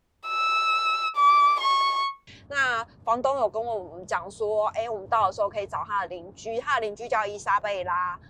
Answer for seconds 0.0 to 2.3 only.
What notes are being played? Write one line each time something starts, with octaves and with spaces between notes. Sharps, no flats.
E6
D6
C#6